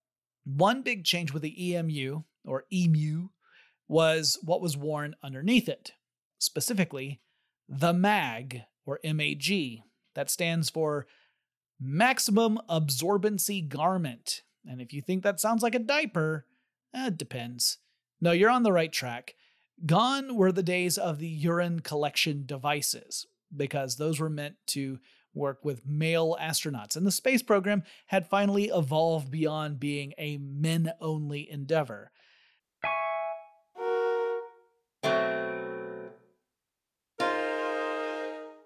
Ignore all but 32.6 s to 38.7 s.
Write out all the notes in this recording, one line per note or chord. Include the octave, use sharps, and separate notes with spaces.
E5 G#5 C#6
F#4 A#4
B2 F#3 A3 C4
D#4 F4 G#4 A#4 C5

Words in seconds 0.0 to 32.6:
one big change with the EMU, or EMU, was what was worn underneath it, specifically the MAG, or MAG. That stands for Maximum Absorbency Garment. And if you think that sounds like a diaper, eh, it depends. No, you're on the right track. Gone were the days of the urine collection devices, because those were meant to work with male astronauts. And the space program had finally evolved beyond being a men only endeavor.